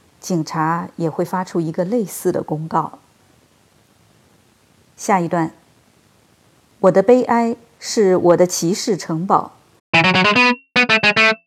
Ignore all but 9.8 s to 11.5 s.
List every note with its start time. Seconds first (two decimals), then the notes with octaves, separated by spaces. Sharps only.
9.94 E3
10.04 F#3
10.15 F#3
10.25 G#3
10.36 B3
10.76 B3
10.90 A3
11.04 G#3
11.17 A3